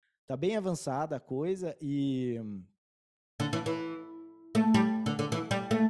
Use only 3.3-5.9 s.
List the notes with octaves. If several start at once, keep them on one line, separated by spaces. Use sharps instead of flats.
D3
E3
E3
A3
G3
D3
D3
E3
G3
A3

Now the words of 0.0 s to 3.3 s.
tá bem avançada a coisa e